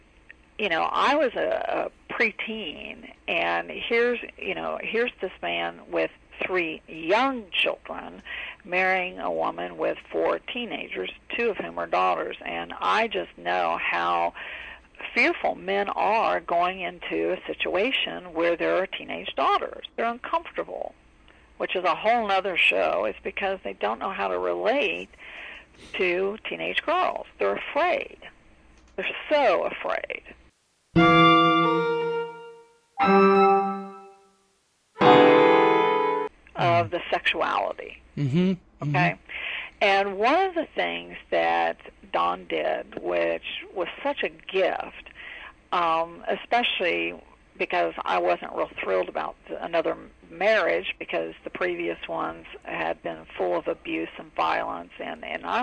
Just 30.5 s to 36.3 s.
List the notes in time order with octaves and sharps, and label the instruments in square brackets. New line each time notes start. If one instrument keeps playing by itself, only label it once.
[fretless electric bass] E3 [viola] F5 D6
[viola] A#4
[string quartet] G3 E6 [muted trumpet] G5
[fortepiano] B1 D3 [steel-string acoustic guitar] E3 G4 [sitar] G#3 [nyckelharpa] A4 B4